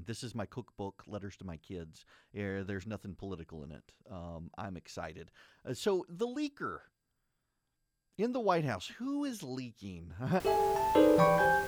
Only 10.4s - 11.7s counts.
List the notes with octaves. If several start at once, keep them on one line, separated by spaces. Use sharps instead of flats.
G4 A4 E5 G#5
A5
D#4 G#4 A4 B4 C5 D5
E3 D5 G5 B5 C#6
G4 C5 G#5 G6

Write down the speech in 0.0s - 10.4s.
This is my cookbook, Letters to My Kids. Eh, There's nothing political in it. Um, I'm excited. Uh, so, the leaker in the White House, who is leaking?